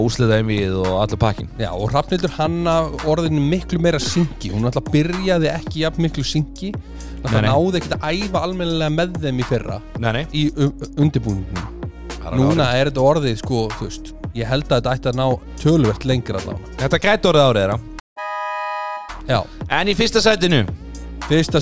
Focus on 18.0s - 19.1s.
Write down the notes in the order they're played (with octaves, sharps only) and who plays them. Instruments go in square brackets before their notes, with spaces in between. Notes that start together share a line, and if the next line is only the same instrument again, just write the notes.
[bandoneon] D#5 G#5 B5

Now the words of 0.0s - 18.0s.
úslita einvið og allur pakkin Já, og Hrafnildur hanna orðinu miklu meira syngi. Hún alltaf byrjaði ekki jafn miklu syngi. Nei. náði ekkert að æfa almennilega með þeim í fyrra. Nei, nei. Í undirbúningum Núna er þetta orðið, sko, þú veist Ég held að þetta ætti að ná tölvert lengur allavega. Þetta gæti orðið árið þeirra.